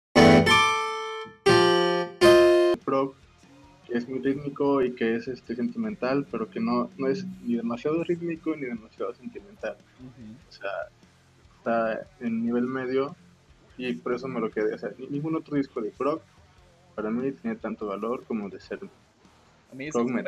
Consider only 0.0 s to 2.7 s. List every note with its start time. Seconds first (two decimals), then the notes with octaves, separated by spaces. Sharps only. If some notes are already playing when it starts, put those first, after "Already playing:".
0.16 E2 G2 A3 B3
0.46 A4 C6 D6
1.46 F3 G4
2.21 F4 C5 D#5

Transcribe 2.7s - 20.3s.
prog que es muy rítmico y que es este sentimental, pero que no, no es ni demasiado rítmico ni demasiado sentimental. O sea, está en nivel medio y por eso me lo quedé. O sea, ni- ningún otro disco de prog para mí tiene tanto valor como de ser. A mí Prog me